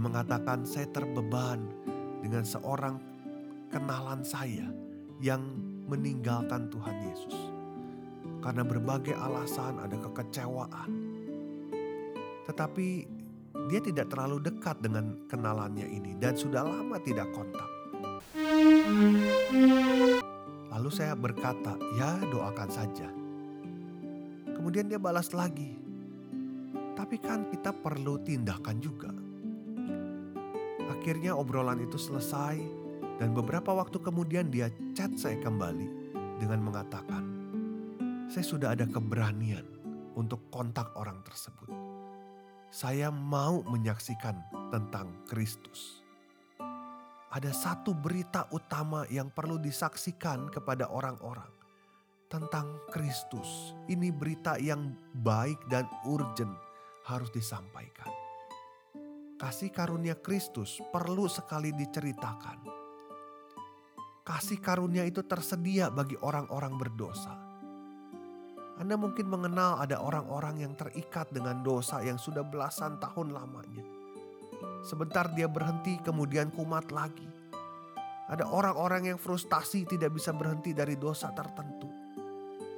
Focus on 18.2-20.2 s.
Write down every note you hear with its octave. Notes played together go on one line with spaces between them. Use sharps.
D#4
G#3
C5
C4
B4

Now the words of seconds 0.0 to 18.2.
mengatakan saya terbeban dengan seorang kenalan saya yang meninggalkan Tuhan Yesus. Karena berbagai alasan ada kekecewaan. Tetapi dia tidak terlalu dekat dengan kenalannya ini dan sudah lama tidak kontak.